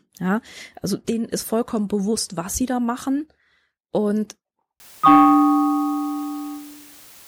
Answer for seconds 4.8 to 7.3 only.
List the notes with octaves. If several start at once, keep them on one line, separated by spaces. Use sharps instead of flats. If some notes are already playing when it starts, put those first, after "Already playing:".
D4 G5 C#6 D#6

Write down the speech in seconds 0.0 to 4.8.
Ja, also denen ist vollkommen bewusst, was sie da machen und